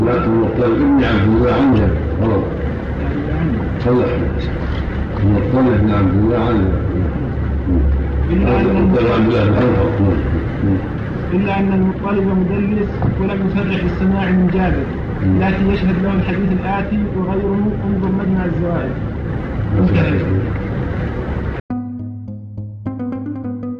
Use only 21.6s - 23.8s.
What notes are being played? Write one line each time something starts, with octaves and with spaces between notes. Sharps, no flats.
G#2 B3
G#2
G#2
G#2
G#2 C4
B3
G#2 C4
D4
C4
G#2 B3
B3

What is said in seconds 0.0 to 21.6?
لا المطلب بن عبد الله عن جابر. غلط صلح المطلب بن عبد الله عن إلا أن المطلب عبد الله بن عمرو إلا أن المطلب مدلس ولم يصرح بالسماع من جابر لكن يشهد له الحديث الآتي وغيره انظر مجمع الزوائد. انتهى